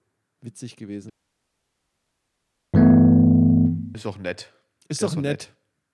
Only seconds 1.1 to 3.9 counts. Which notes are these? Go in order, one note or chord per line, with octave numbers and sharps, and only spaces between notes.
G2 E3 A3 B3